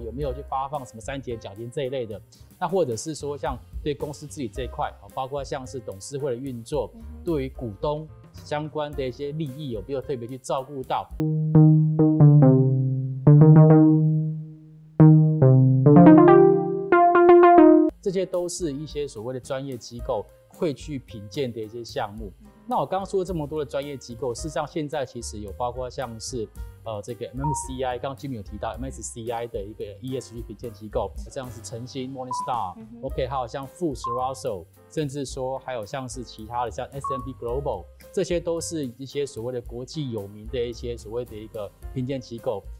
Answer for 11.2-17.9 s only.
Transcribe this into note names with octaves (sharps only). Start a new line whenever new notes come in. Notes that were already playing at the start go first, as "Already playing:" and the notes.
Already playing: D#3
D#3
D#3
D3
C3
D3
D#3
D#3
D#3
D#3
C3
D3
F3
D#4
F4
G4
F4
F4
F4
F4
D#4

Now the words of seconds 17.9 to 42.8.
这些都是一些所谓的专业机构。会去品鉴的一些项目。那我刚刚说了这么多的专业机构，事实上现在其实有包括像是 呃这个 MSCI，刚刚 Jimmy 有提到 MSCI 的一个 ESG 品鉴机构，像是晨星 Morningstar，OK，还有像富时 Russell，甚至说还有像是其他的像 S&P Global，这些都是一些所谓的国际有名的一些所谓的一个评鉴机构。